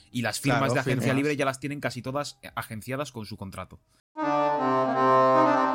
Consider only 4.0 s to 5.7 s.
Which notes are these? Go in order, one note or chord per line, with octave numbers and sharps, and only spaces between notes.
D#4
D3 D4
C3 C4
A#3
C3 C4
D#4
D4
C4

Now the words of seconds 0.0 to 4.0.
Y las firmas Claro, de agencia firmas. libre ya las tienen casi todas agenciadas con su contrato.